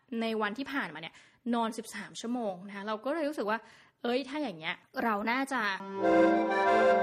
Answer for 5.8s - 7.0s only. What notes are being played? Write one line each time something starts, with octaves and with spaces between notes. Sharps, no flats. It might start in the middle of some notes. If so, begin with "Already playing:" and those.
Already playing: G3
A2
C5 F5
G3
G5
G3
D5 G5
A2 C5 F5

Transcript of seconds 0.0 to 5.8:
ในวันที่ผ่านมาเนี่ย นอน 13 ชั่วโมงนะคะเราก็เลยรู้สึกว่า เอ้ยถ้าอย่างเงี้ยเราน่าจะ